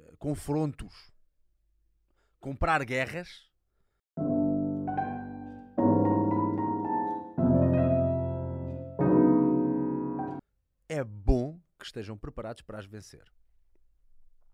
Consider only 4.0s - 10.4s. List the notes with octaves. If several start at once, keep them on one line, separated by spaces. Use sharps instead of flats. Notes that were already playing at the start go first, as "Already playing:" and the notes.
G1 G2 D3 E5
F#5
G5
G#2 E3 G3 A#3 C#4 A#5
A#5
B5
A#5
A5
F#1 F2 C3 F3 E5
D#5
D5
D#5
D#5
E5
D2 C#3 F#3 B3 D#4
G5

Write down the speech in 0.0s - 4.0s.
Ah, confrontos, comprar guerras,